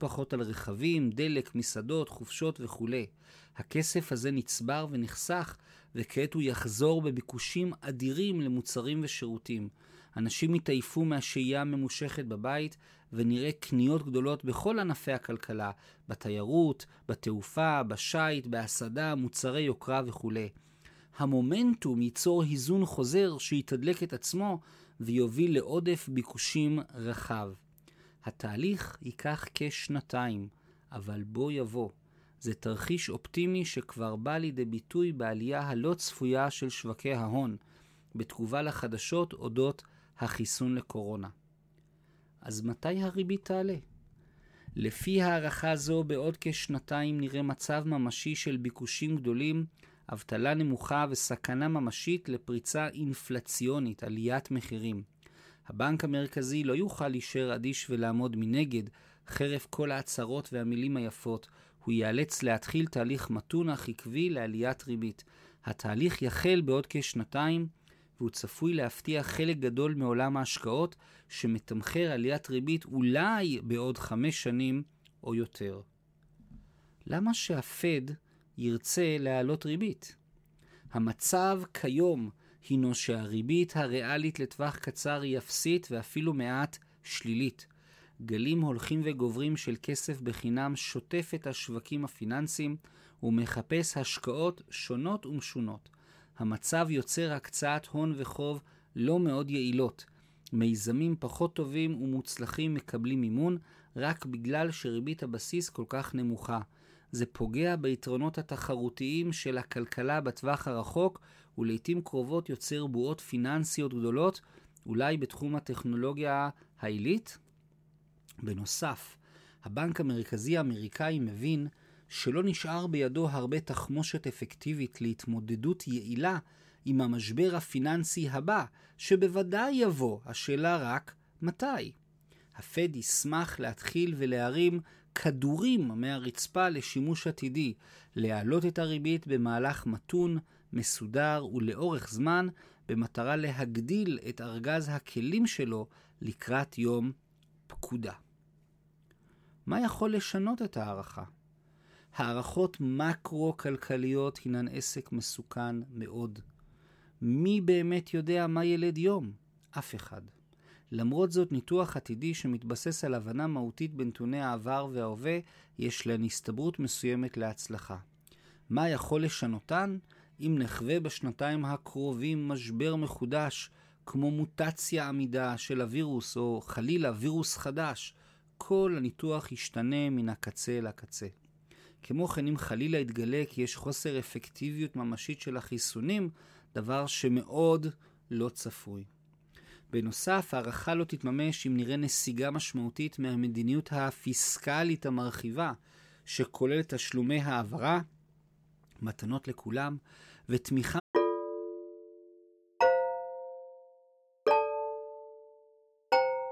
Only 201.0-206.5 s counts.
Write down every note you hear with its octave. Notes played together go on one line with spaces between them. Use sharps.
F4 A4 D5
C5 F5 A#5
A4 D5 A5
C5 G5 A#5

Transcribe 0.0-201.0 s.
פחות על רכבים, דלק, מסעדות, חופשות וכולי. הכסף הזה נצבר ונחסך, וכעת הוא יחזור בביקושים אדירים למוצרים ושירותים. אנשים יתעייפו מהשהייה הממושכת בבית, ונראה קניות גדולות בכל ענפי הכלכלה, בתיירות, בתעופה, בשייט, בהסעדה, מוצרי יוקרה וכו'. המומנטום ייצור היזון חוזר שיתדלק את עצמו ויוביל לעודף ביקושים רחב. התהליך ייקח כשנתיים, אבל בוא יבוא. זה תרחיש אופטימי שכבר בא לידי ביטוי בעלייה הלא צפויה של שווקי ההון, בתגובה לחדשות אודות החיסון לקורונה. אז מתי הריבית תעלה? לפי הערכה זו, בעוד כשנתיים נראה מצב ממשי של ביקושים גדולים, אבטלה נמוכה וסכנה ממשית לפריצה אינפלציונית, עליית מחירים. הבנק המרכזי לא יוכל להישאר אדיש ולעמוד מנגד, חרף כל ההצהרות והמילים היפות, הוא ייאלץ להתחיל תהליך מתון אך עקבי לעליית ריבית. התהליך יחל בעוד כשנתיים, והוא צפוי להפתיע חלק גדול מעולם ההשקעות, שמתמחר עליית ריבית אולי בעוד חמש שנים או יותר. למה שהפד ירצה להעלות ריבית? המצב כיום הינו שהריבית הריאלית לטווח קצר היא אפסית ואפילו מעט שלילית. גלים הולכים וגוברים של כסף בחינם שוטף את השווקים הפיננסיים ומחפש השקעות שונות ומשונות. המצב יוצר הקצאת הון וחוב לא מאוד יעילות. מיזמים פחות טובים ומוצלחים מקבלים מימון רק בגלל שריבית הבסיס כל כך נמוכה. זה פוגע ביתרונות התחרותיים של הכלכלה בטווח הרחוק, ולעיתים קרובות יוצר בועות פיננסיות גדולות, אולי בתחום הטכנולוגיה העילית. בנוסף, הבנק המרכזי האמריקאי מבין שלא נשאר בידו הרבה תחמושת אפקטיבית להתמודדות יעילה עם המשבר הפיננסי הבא, שבוודאי יבוא, השאלה רק מתי. הפד ישמח להתחיל ולהרים כדורים מהרצפה לשימוש עתידי, להעלות את הריבית במהלך מתון, מסודר ולאורך זמן, במטרה להגדיל את ארגז הכלים שלו לקראת יום פקודה. מה יכול לשנות את ההערכה? הערכות מקרו-כלכליות הינן עסק מסוכן מאוד. מי באמת יודע מה ילד יום? אף אחד. למרות זאת, ניתוח עתידי שמתבסס על הבנה מהותית בנתוני העבר וההווה, יש להן הסתברות מסוימת להצלחה. מה יכול לשנותן? אם נחווה בשנתיים הקרובים משבר מחודש, כמו מוטציה עמידה של הווירוס, או חלילה וירוס חדש, כל הניתוח ישתנה מן הקצה לקצה. כמו כן, אם חלילה יתגלה כי יש חוסר אפקטיביות ממשית של החיסונים, דבר שמאוד לא צפוי. בנוסף, הערכה לא תתממש אם נראה נסיגה משמעותית מהמדיניות הפיסקלית המרחיבה, שכוללת תשלומי העברה, מתנות לכולם, ותמיכה